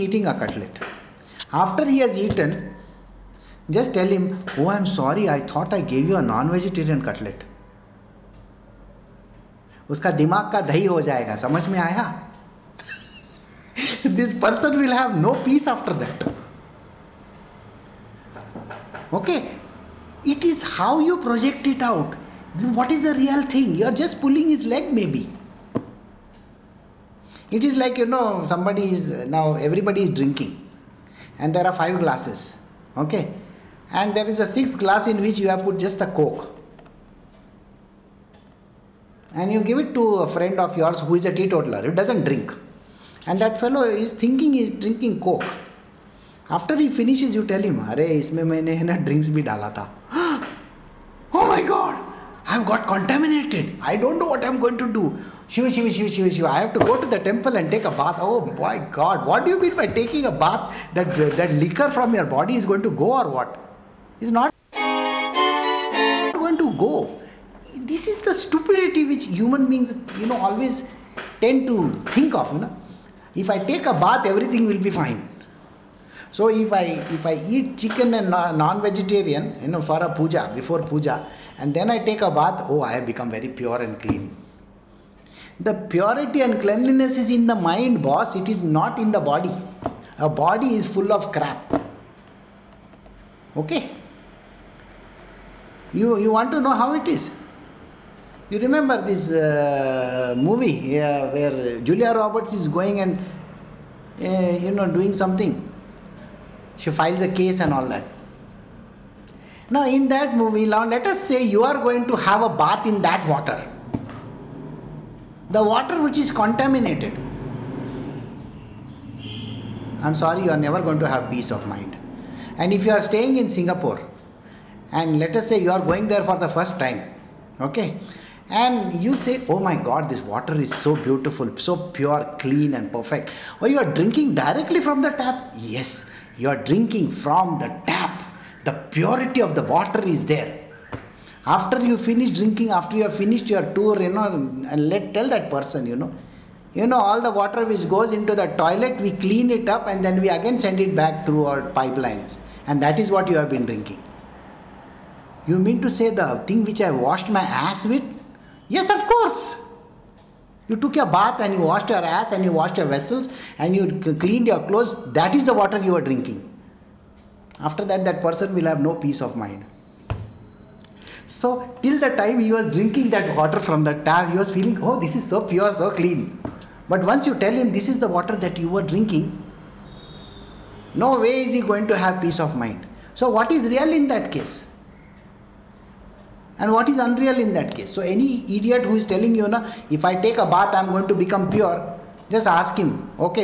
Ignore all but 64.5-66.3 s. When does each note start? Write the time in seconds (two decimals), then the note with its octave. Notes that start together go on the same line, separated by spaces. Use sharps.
64.74 C4 D#4 G#4 C#6
65.04 C#6
65.33 D4 F#4 A4 C6
65.62 B5
65.91 A3 C#4 F4 A4 A#5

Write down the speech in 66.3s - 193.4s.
going to go. This is the stupidity which human beings you know always tend to think of you know if i take a bath everything will be fine. So if i if i eat chicken and non vegetarian you know for a puja before puja and then i take a bath oh i have become very pure and clean. The purity and cleanliness is in the mind boss. It is not in the body. A body is full of crap. Okay you you want to know how it is you remember this uh, movie uh, where Julia Roberts is going and uh, you know doing something. She files a case and all that. Now in that movie, now let us say you are going to have a bath in that water. The water which is contaminated. I'm sorry, you are never going to have peace of mind. And if you are staying in Singapore, and let us say you are going there for the first time, okay, and you say, Oh my God, this water is so beautiful, so pure, clean, and perfect. Or you are drinking directly from the tap? Yes, you are drinking from the tap. The purity of the water is there. After you finish drinking, after you have finished your tour, you know, and let tell that person, you know, you know, all the water which goes into the toilet, we clean it up and then we again send it back through our pipelines. And that is what you have been drinking. You mean to say the thing which I washed my ass with, Yes, of course. You took your bath and you washed your ass and you washed your vessels and you cleaned your clothes. That is the water you are drinking. After that, that person will have no peace of mind. So, till the time he was drinking that water from the tap, he was feeling, oh, this is so pure, so clean. But once you tell him this is the water that you were drinking, no way is he going to have peace of mind. So, what is real in that case? And what is unreal in that case? So, any idiot who is telling you, na, if I take a bath, I am going to become pure, just ask him, okay,